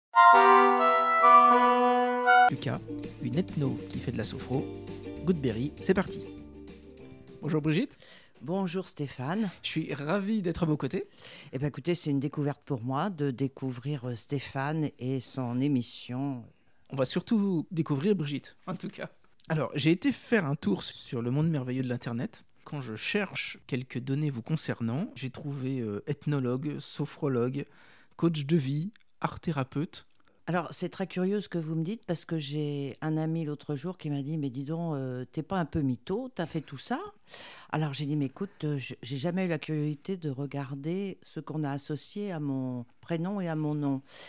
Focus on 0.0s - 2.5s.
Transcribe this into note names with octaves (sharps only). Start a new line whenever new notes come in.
F5 A#5 C6
B3 G4
E5
B3 D6
B3
F#5 F6